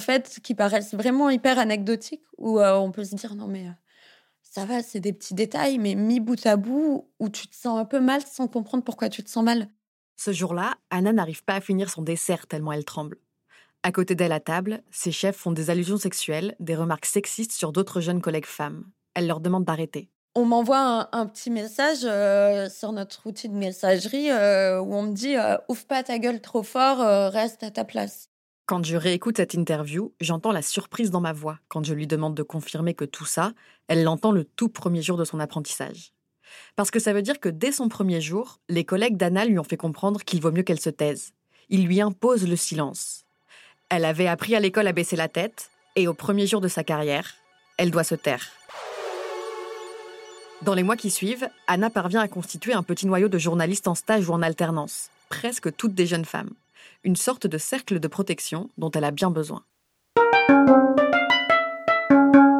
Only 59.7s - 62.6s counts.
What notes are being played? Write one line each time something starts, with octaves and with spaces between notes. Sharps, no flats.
A#4
G5
C#4
C4
D5
F5
B5
E5
E5
C#4
C#4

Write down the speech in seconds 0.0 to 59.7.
fait qui paraissent vraiment hyper anecdotiques où euh, on peut se dire non mais ça va, c'est des petits détails, mais mis bout à bout où tu te sens un peu mal sans comprendre pourquoi tu te sens mal. Ce jour-là, Anna n'arrive pas à finir son dessert tellement elle tremble. À côté d'elle à table, ses chefs font des allusions sexuelles, des remarques sexistes sur d'autres jeunes collègues femmes. Elle leur demande d'arrêter. On m'envoie un, petit message euh, sur notre outil de messagerie euh, où on me dit euh, Ouvre pas ta gueule trop fort, reste à ta place. Quand je réécoute cette interview, j'entends la surprise dans ma voix quand je lui demande de confirmer que tout ça, elle l'entend le tout premier jour de son apprentissage. Parce que ça veut dire que dès son premier jour, les collègues d'Anna lui ont fait comprendre qu'il vaut mieux qu'elle se taise. Ils lui imposent le silence. Elle avait appris à l'école à baisser la tête, et au premier jour de sa carrière, elle doit se taire. Dans les mois qui suivent, Anna parvient à constituer un petit noyau de journalistes en stage ou en alternance, presque toutes des jeunes femmes. Une sorte de cercle de protection dont elle a bien besoin.